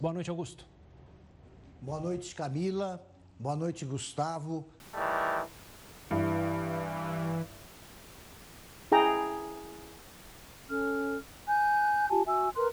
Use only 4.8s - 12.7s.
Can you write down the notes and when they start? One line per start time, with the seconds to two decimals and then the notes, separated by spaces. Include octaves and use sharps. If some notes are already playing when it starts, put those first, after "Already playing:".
4.95 D#3 E3 G3 A3
6.11 G2 E3 E4
8.92 E4 G#4 G5 A#5
10.69 C#4 A4 F6
11.47 G#5 F#6 G6
12.09 F4 G4 G#5 A5
12.26 F#4 E5 G#5 E6
12.56 A#4 B4 C6 F#6